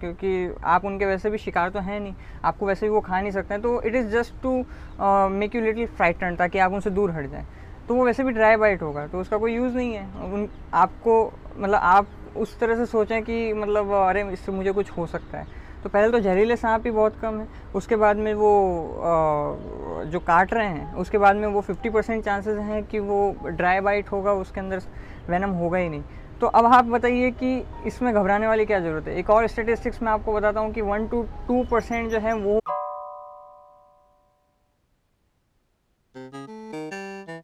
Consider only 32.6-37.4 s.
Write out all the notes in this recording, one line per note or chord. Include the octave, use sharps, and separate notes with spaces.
D5 F#5 B5 C6 D6 D#6
C3
C#3
A3
D#3
G3
E3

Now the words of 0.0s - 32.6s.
क्योंकि आप उनके वैसे भी शिकार तो हैं नहीं, आपको वैसे भी वो खा नहीं सकते हैं। तो it is just to make you little frighten ताकि आप उनसे दूर हट जाएँ। तो वो वैसे भी ड्राई बाइट होगा तो उसका कोई यूज़ नहीं है। उन, आपको मतलब आप उस तरह से सोचें कि मतलब अरे, इससे मुझे कुछ हो सकता है। तो पहले तो जहरीले सांप ही बहुत कम है। उसके बाद में वो जो काट रहे हैं, उसके बाद में वो 50 परसेंट चांसेस हैं कि वो ड्राई बाइट होगा, उसके अंदर वैनम होगा ही नहीं। तो अब आप बताइए कि इसमें घबराने वाली क्या ज़रूरत है? एक और स्टेटिस्टिक्स मैं आपको बताता हूँ कि वन टू टू परसेंट जो है, वो